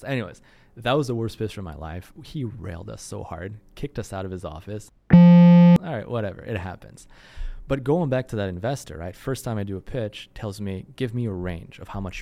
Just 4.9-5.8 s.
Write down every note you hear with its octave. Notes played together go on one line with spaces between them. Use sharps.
F3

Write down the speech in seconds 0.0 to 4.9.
Anyways, that was the worst pitch of my life. He railed us so hard, kicked us out of his office.